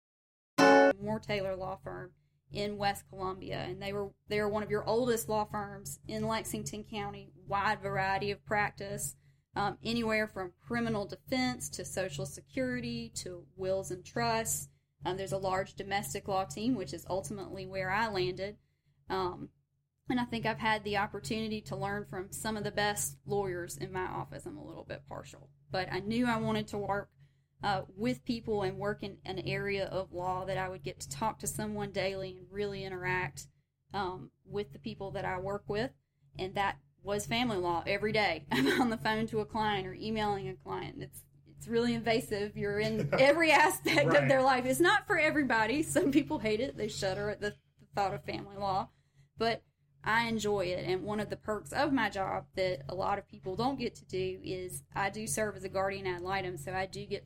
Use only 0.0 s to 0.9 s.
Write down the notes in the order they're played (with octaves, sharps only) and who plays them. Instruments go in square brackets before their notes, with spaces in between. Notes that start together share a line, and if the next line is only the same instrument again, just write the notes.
[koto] G#3 F#4 A4 [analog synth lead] C#4